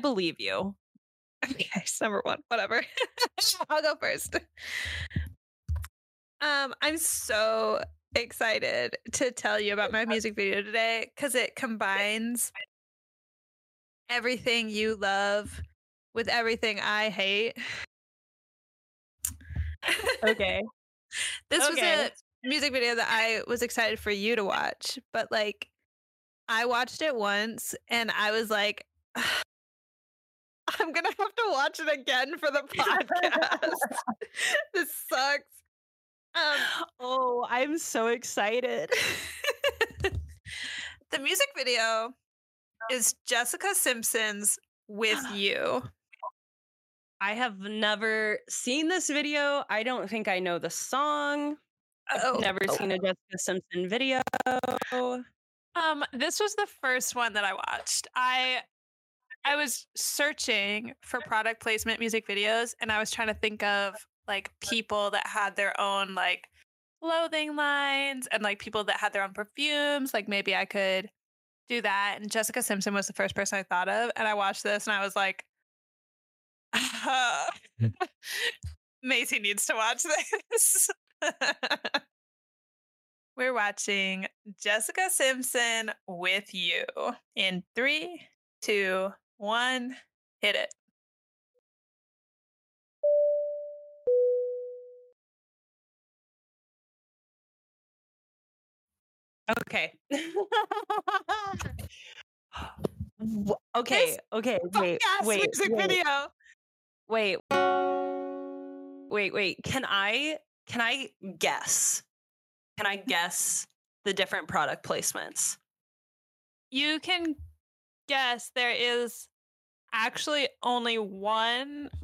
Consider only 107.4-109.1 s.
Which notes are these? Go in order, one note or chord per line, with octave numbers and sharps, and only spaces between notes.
C#4 F#4